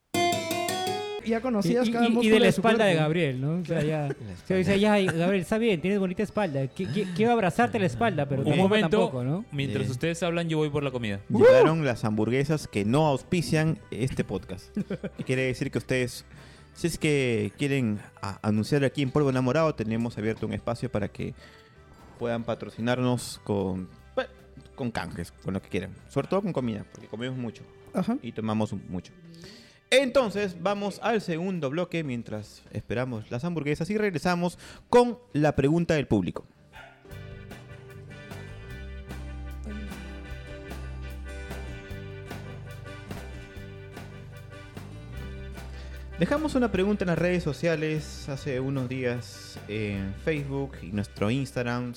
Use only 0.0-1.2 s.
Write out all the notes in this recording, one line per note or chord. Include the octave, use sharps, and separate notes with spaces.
F4
E4
F4
F#4
G#4